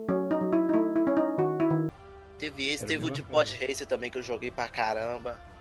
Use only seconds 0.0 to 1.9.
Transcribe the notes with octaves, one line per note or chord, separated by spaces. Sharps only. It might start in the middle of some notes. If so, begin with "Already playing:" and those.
Already playing: A3
F#3 C#4
D#4
F#3
E4
D#4
A3 E4
E4
C#4
D#4
D#3 F#4
E4
D#3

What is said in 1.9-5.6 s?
Teve esse, Era teve o de Pod Racer também que eu joguei pra caramba,